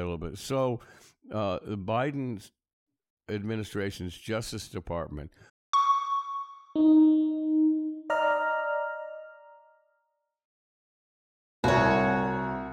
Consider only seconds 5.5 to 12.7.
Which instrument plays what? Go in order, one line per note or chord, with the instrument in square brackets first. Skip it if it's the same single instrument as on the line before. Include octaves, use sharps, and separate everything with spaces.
[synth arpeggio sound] C#6
[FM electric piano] D#4
D5 D#5 A#5 F6
[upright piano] C2 [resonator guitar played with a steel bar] F#4 C#5